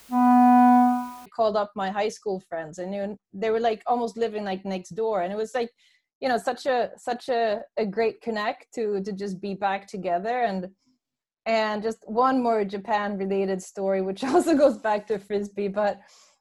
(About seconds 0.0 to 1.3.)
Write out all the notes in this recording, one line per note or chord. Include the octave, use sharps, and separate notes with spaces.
B3